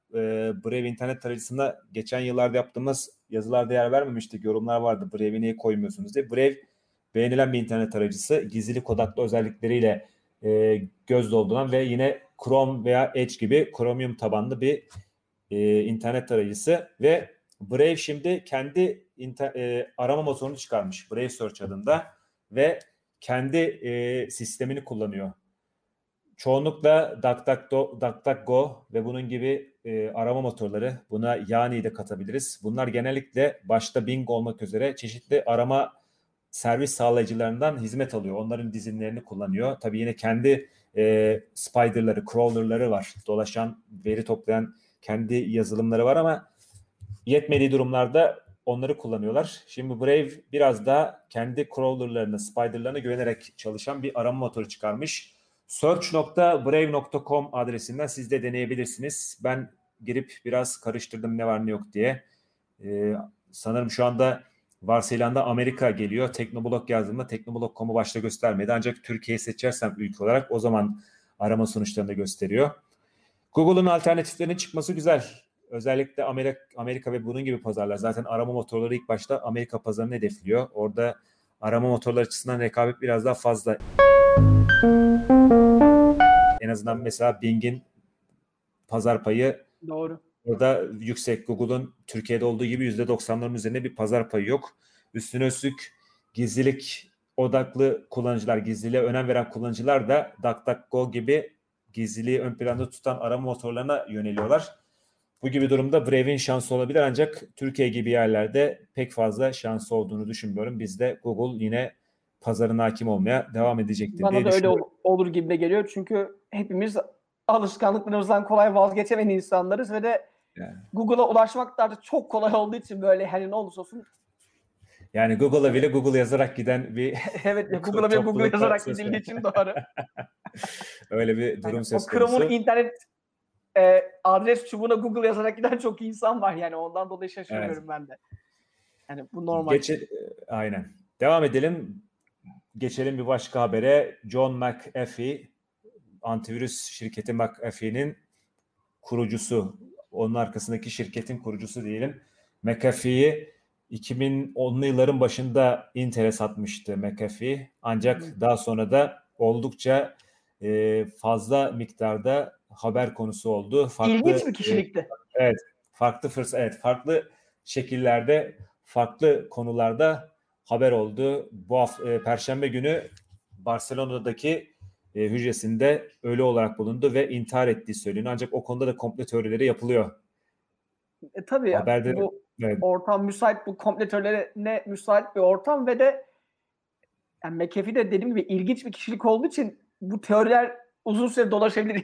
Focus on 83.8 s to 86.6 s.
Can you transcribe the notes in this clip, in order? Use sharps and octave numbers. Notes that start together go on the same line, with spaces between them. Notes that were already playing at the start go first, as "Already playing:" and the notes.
C#5
G#1
G6
A#3
C4
A#3
D4
F#5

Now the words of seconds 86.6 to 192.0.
En azından mesela Bing'in pazar payı Doğru. orada yüksek. Google'un Türkiye'de olduğu gibi %90'ların üzerinde bir pazar payı yok. Üstüne üstlük gizlilik odaklı kullanıcılar, gizliliğe önem veren kullanıcılar da DuckDuckGo gibi gizliliği ön planda tutan arama motorlarına yöneliyorlar. Bu gibi durumda Brave'in şansı olabilir ancak Türkiye gibi yerlerde pek fazla şansı olduğunu düşünmüyorum. Bizde Google yine pazarına hakim olmaya devam edecektir Bana diye da öyle olur gibi de geliyor. Çünkü hepimiz alışkanlıklarımızdan kolay vazgeçemeyen insanlarız ve de Yani. Google'a ulaşmak da artık çok kolay olduğu için böyle hani ne olursa olsun Yani Google'a bile Google yazarak giden bir evet Google'a bir Google yazarak gidildiği konusu. için doğru. öyle bir durum Yani söz o Chrome'un konusu. internet e, adres çubuğuna Google yazarak giden çok insan var yani ondan dolayı şaşırıyorum ben de. Yani bu normal. Geçe- aynen. Devam edelim. Geçelim bir başka habere. John McAfee, antivirüs şirketi McAfee'nin kurucusu, onun arkasındaki şirketin kurucusu diyelim. McAfee'yi 2010'lu yılların başında Intel'e satmıştı McAfee. Ancak Hı. daha sonra da oldukça e, fazla miktarda haber konusu oldu. Farklı, İlginç bir e, kişilikti. farklı fırsat evet farklı şekillerde farklı konularda haber oldu. Bu hafta, e, perşembe günü Barcelona'daki e, hücresinde ölü olarak bulundu ve intihar ettiği söyleniyor. Ancak o konuda da komplo teorileri yapılıyor. E, tabii ya, haberde- bu Evet. ortam müsait, bu kompletörlerine müsait bir ortam ve de yani McAfee de dediğim gibi ilginç bir kişilik olduğu için bu teoriler uzun süre dolaşabilir